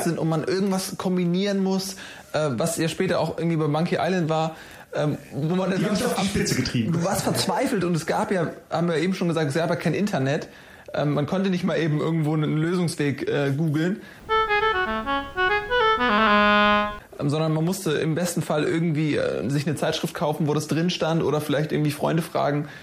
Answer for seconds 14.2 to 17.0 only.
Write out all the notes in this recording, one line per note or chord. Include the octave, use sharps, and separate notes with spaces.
A4
G#4
A4
F#4
A3
C#4
F#4
G#4
B4
A4
B3
G#3
A3
G#3